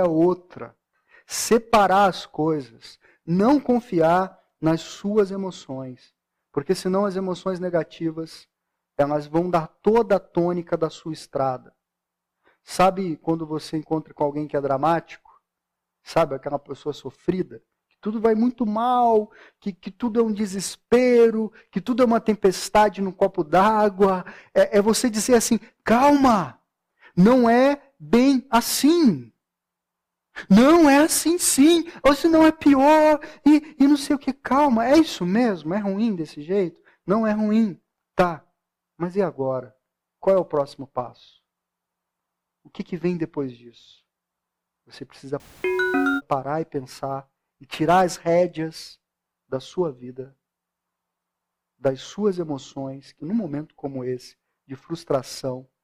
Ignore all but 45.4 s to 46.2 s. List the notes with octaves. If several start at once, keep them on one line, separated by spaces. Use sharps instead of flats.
F#4
F#6
C#4
F6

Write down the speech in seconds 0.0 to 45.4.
outra, separar as coisas, não confiar nas suas emoções, porque senão as emoções negativas elas vão dar toda a tônica da sua estrada. Sabe quando você encontra com alguém que é dramático? Sabe aquela pessoa sofrida? Tudo vai muito mal, que, que tudo é um desespero, que tudo é uma tempestade no copo d'água. É, é você dizer assim: calma, não é bem assim. Não é assim sim, ou se não é pior, e, e não sei o que, calma, é isso mesmo? É ruim desse jeito? Não é ruim, tá, mas e agora? Qual é o próximo passo? O que, que vem depois disso? Você precisa